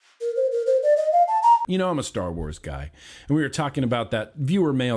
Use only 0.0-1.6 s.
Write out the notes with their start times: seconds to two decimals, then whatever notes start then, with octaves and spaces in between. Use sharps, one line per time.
0.21 A#4
0.36 C5
0.52 A#4
0.66 C5
0.83 D5
0.97 D#5
1.12 F5
1.28 A5
1.43 A#5